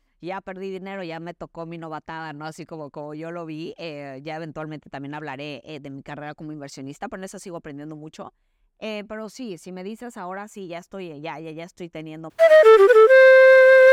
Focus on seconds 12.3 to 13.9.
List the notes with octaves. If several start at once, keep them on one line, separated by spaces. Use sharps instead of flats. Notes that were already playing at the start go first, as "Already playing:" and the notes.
E5
D#5
A4
G4
B4
A4
C5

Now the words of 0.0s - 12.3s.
ya perdí dinero, ya me tocó mi novatada, ¿no? Así como, como yo lo vi. eh, ya eventualmente también hablaré eh, de mi carrera como inversionista, pero en eso sigo aprendiendo mucho. Eh, pero sí, si me dices ahora sí, ya estoy, ya, ya, ya estoy teniendo